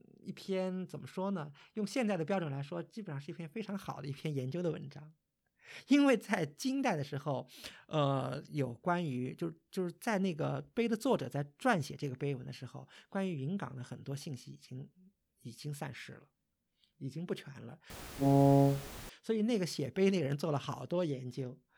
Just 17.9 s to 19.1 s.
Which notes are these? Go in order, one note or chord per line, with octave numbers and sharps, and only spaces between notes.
C#3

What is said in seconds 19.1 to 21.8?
所以那个写碑那个人做了好多研究，